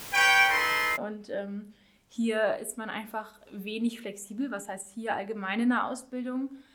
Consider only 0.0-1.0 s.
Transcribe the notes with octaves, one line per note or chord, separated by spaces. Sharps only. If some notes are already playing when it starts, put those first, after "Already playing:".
B4 C#5 G5
D#4 A4 B4 C6